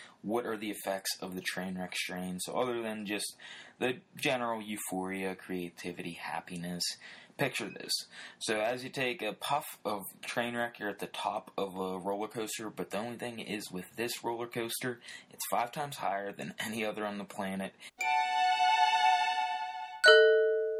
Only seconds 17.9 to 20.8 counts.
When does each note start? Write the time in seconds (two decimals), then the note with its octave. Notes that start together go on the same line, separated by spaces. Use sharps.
18.01 F#5 A5 D7
20.04 A4 D#5 F#6